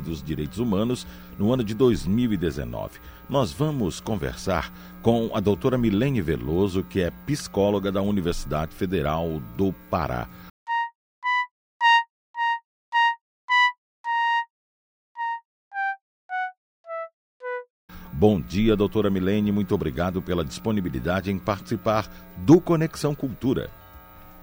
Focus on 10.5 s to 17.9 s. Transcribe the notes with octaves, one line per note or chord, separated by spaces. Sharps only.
A#5
B5
A#5
A#5
A#5
B5
A#5
A#5
G5
F#5
E5
B4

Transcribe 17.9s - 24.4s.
Bom dia, doutora Milene, muito obrigado pela disponibilidade em participar do Conexão Cultura.